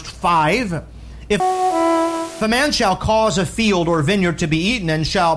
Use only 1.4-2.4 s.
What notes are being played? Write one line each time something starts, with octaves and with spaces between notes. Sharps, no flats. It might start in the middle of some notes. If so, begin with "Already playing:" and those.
Already playing: F#4
E4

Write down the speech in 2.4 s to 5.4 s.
a man shall cause a field or vineyard to be eaten, and shall